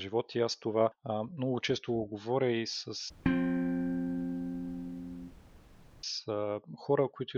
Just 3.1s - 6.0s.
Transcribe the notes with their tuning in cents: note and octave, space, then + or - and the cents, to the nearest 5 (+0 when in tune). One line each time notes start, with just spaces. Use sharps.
F3 +30 C4 +0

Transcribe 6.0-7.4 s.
а, хора, които